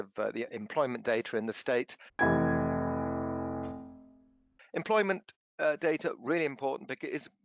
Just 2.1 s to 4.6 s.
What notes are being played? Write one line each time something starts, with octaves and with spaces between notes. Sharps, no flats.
F1 E3 G#6